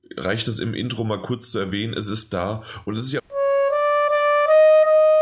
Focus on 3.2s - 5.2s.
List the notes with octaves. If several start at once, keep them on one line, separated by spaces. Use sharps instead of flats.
C#5
D5
D5
D#5
D#5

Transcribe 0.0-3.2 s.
reicht es im Intro mal kurz zu erwähnen, es ist da und es ist ja